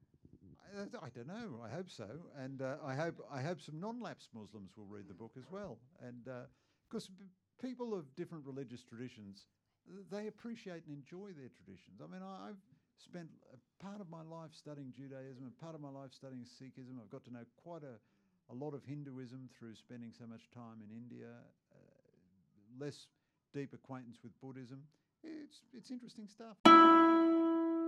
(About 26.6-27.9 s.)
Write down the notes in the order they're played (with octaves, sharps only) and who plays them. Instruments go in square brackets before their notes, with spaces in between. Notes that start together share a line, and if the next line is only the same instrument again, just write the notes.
[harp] E4